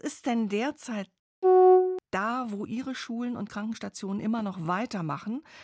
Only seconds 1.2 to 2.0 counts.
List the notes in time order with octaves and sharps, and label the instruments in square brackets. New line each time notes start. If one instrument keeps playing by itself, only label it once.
[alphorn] F#4